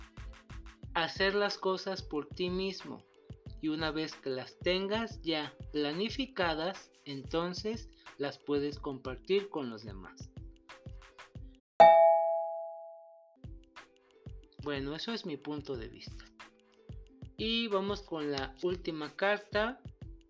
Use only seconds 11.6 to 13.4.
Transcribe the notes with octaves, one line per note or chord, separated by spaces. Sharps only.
E5 G#5